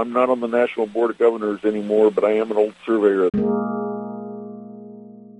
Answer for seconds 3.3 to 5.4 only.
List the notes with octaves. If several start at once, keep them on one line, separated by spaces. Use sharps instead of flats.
G#3 A#3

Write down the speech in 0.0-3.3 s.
I'm not on the National Board of Governors anymore, but I am an old surveyor